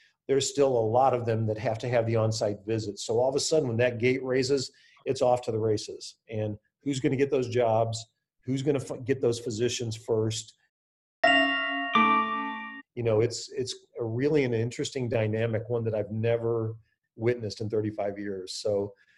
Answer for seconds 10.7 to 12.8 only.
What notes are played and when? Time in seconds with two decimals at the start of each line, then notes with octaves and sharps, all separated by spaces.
11.24 C#4 E5 F5 A#6 F7
11.95 A3 D6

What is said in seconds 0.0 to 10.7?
there's still a lot of them that have to have the on site visits. So all of a sudden, when that gate raises, it's off to the races. And who's going to get those jobs? Who's going to get those physicians first?